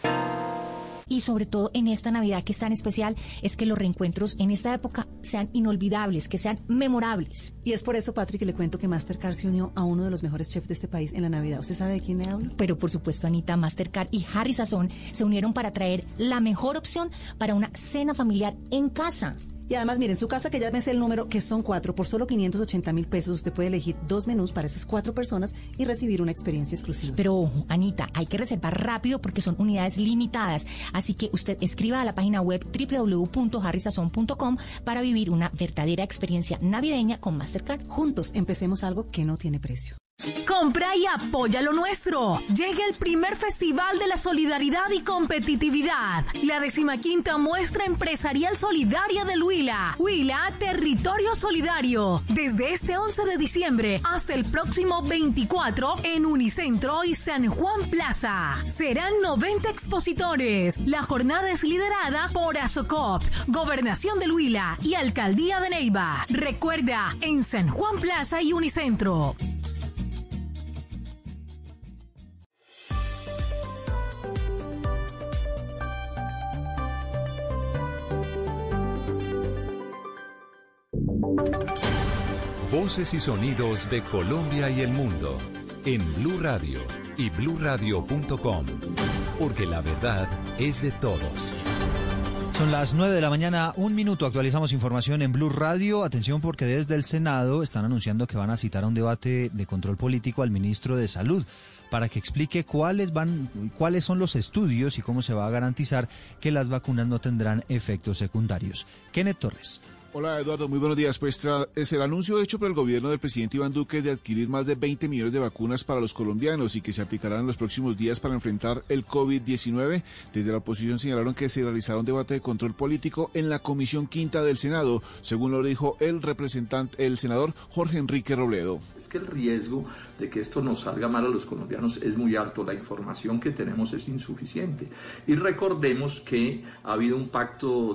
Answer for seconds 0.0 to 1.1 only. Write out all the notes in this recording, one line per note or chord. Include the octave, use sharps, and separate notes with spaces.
C3 F3 A#3 B3 D#4